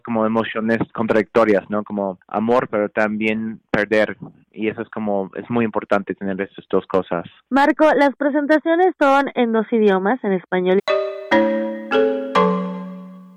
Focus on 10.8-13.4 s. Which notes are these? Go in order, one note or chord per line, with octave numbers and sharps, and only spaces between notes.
G4 D5 D#5
A3 D4 E4 C#5
C4 G#4 A4 C#5
F#3 A4 B4 A5 C6 D6